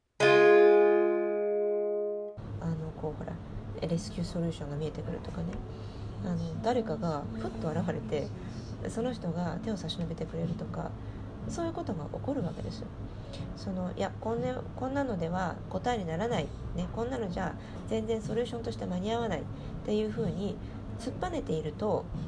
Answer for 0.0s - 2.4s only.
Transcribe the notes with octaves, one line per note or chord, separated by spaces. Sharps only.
G#3 F4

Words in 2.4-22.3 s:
あのこうほらレスキューソリューションが見えてくるとかねあの誰かがふっと現れてその人が手を差し伸べてくれるとかそういうことが起こるわけですよ。そのいやこんなこんなのでは答えにならない、ね、こんなのじゃ全然ソリューションとして間に合わないっていうふうに突っぱねていると